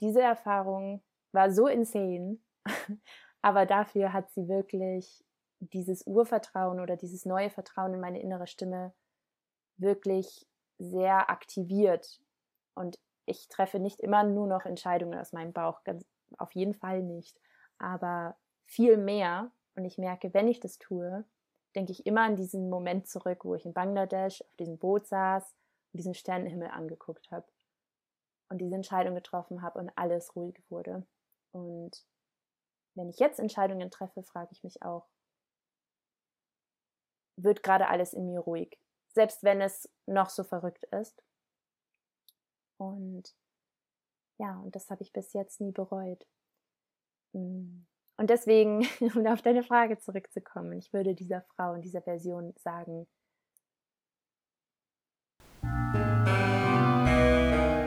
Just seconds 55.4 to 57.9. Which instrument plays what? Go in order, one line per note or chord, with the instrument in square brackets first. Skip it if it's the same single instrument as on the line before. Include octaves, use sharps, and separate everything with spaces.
[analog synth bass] B1 [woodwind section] A#3 C4 D4
[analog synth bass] A2 [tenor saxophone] G#3
[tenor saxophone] G3 [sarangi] B3
[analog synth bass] C3 [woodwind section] A#3 F4 D6
[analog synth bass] C2 [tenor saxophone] E3 [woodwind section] D#5
[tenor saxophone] D#3 [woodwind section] G#5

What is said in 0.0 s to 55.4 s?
diese Erfahrung war so insane, aber dafür hat sie wirklich dieses Urvertrauen oder dieses neue Vertrauen in meine innere Stimme wirklich sehr aktiviert. Und ich treffe nicht immer nur noch Entscheidungen aus meinem Bauch, ganz, auf jeden Fall nicht, aber viel mehr und ich merke, wenn ich das tue, denke ich immer an diesen Moment zurück, wo ich in Bangladesch auf diesem Boot saß und diesen Sternenhimmel angeguckt habe und diese Entscheidung getroffen habe und alles ruhig wurde. Und wenn ich jetzt Entscheidungen treffe, frage ich mich auch, wird gerade alles in mir ruhig, selbst wenn es noch so verrückt ist. Und ja, und das habe ich bis jetzt nie bereut. Mm. Und deswegen, um auf deine Frage zurückzukommen, ich würde dieser Frau in dieser Version sagen,